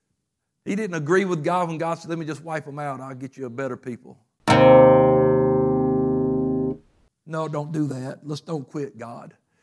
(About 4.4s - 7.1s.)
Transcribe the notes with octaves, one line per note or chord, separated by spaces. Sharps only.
D#2 C3